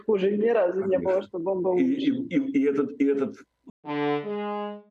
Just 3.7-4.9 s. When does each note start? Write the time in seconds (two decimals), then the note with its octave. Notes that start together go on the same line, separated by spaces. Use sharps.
3.85 D3
4.24 G#3